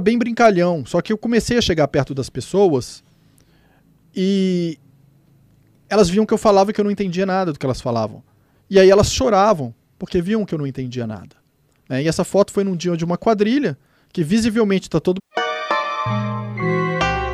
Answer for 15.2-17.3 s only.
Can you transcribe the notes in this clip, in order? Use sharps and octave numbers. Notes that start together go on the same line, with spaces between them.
A#4 D#5 F#5 D6 G6 A6
D5 A5 C6 E6
A#2 G#3
E3 F#4 C5 C#6 B6 C7
C2 A#2 G4 F#6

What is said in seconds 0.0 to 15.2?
bem brincalhão, só que eu comecei a chegar perto das pessoas e elas viam que eu falava e que eu não entendia nada do que elas falavam. E aí elas choravam, porque viam que eu não entendia nada. né? E essa foto foi num dia de uma quadrilha, que visivelmente está todo